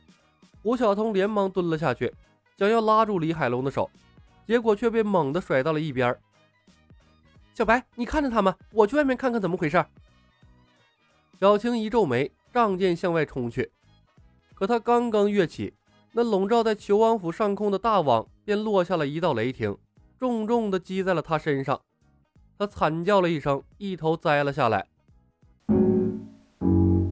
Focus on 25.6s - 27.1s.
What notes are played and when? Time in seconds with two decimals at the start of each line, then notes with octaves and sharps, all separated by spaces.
25.69 A1 G#2 F#3
26.61 F#1 F#2 E3